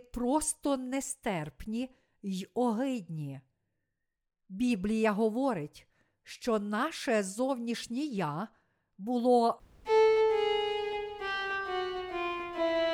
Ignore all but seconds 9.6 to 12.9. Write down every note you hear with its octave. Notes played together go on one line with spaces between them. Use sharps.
A4
G#4
G4
F#4
F4
E4